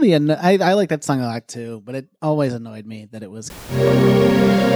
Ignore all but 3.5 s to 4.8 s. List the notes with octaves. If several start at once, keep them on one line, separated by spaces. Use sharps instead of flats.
F2 C3 G3 A#3 A#4 C#5
C#5 F5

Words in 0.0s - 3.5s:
of the I, I like that song a lot too, but it always annoyed me that it was